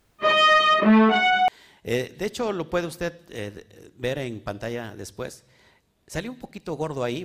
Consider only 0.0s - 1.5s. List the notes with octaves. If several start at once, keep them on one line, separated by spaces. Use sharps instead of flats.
D#5
A3
F#5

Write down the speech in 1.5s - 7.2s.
Eh, de hecho, lo puede usted eh, ver en pantalla después. Salió un poquito gordo ahí.